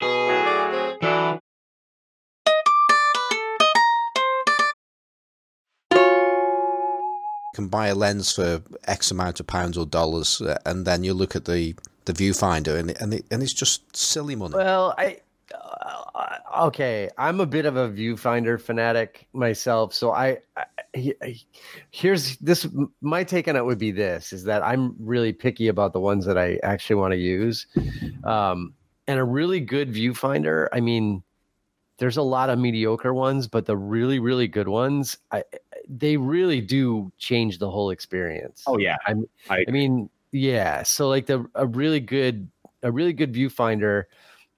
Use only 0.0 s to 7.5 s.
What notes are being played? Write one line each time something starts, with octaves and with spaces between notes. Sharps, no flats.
B2 G#4
A2 F#3
D5
C4
E3 F#3 D4 A4
D#5
D6
D5
B4
A4
D#5
A#5
C5
D5
D5
F4 F#4 C#5 G#5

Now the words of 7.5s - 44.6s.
can buy a lens for X amount of pounds or dollars, uh, and then you look at the the viewfinder, and it, and it, and it's just silly money. Well, I uh, okay, I'm a bit of a viewfinder fanatic myself, so I, I, here's this. My take on it would be this: is that I'm really picky about the ones that I actually want to use, um, and a really good viewfinder. I mean there's a lot of mediocre ones, but the really, really good ones, I, they really do change the whole experience. Oh yeah, I'm, I, I mean, yeah. So like the a really good, a really good viewfinder,